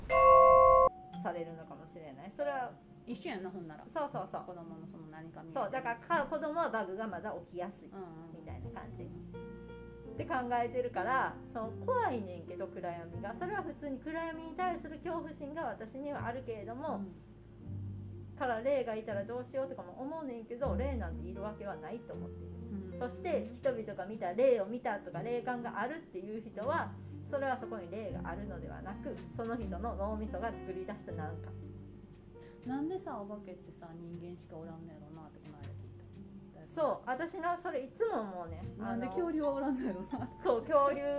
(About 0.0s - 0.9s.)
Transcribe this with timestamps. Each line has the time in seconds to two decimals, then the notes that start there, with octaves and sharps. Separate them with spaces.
0.10 C5 E5 F5 C6 C#6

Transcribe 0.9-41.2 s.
うんされるのかもしれない。それは一緒やんなほんなら。そうそうそう。子供のその何かそうだからか子供はバグがまだ起きやすい。うんうん。みたいな感じ。って考えてるからその怖いねんけど暗闇が。それは普通に暗闇に対する恐怖心が私にはあるけれども、から霊がいたらどうしようとかも思うねんけど霊なんているわけはないと思っている。うん。そして人々が見た霊を見たとか霊感があるっていう人はそれはそこに霊があるのではなくその人の脳みそが作り出した何か。なんでさお化けってさ人間しかおらんのやろうなってこの間聞いた。そう私のそれいつも思うねなんで恐竜はおらんのやろうな。そう恐竜